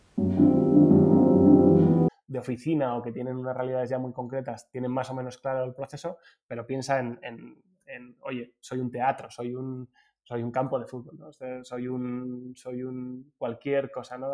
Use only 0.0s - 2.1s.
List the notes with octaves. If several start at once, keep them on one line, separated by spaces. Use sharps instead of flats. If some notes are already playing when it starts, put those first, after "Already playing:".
F#2
D#3 G3 C4 F4
F#2
D#3 G3 C4 F4
F#2
D#3 G3 C4 F4
F#2
D#3 G3 C4 F4
E3
G3 B3